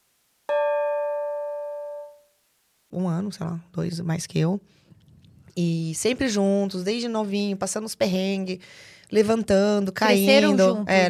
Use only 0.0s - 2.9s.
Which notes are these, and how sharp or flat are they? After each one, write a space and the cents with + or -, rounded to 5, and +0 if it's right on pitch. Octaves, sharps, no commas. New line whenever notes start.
D5 -10 A5 +25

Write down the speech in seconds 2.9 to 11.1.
Um ano, sei lá, dois mais que eu. E sempre juntos, desde novinho, passando os perrengues, levantando, caindo. juntos, é, né?